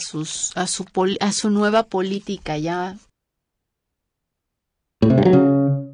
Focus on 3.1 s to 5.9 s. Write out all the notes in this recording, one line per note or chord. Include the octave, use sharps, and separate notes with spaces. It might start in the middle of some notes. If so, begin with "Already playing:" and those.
A2
C3
G2
F#3
C#3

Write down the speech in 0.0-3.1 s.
sus a su a su nueva política ya